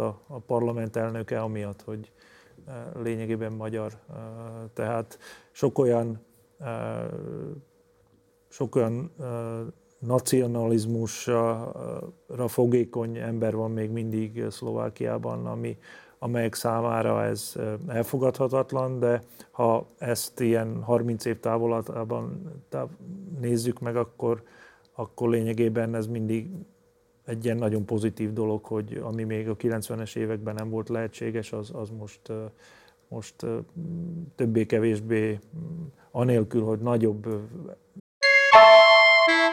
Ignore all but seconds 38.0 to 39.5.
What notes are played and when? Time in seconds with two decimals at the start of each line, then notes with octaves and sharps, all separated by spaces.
38.23 C#5 C7
38.52 E5 A5 C6 C#6
39.28 E4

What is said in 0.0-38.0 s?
a, a parlament elnöke, amiatt, hogy lényegében magyar. Tehát sok olyan, sok olyan nacionalizmusra fogékony ember van még mindig Szlovákiában, ami, amelyek számára ez elfogadhatatlan, de ha ezt ilyen 30 év távolatában nézzük meg, akkor, akkor lényegében ez mindig egy ilyen nagyon pozitív dolog, hogy ami még a 90-es években nem volt lehetséges, az, az most, most többé-kevésbé anélkül, hogy nagyobb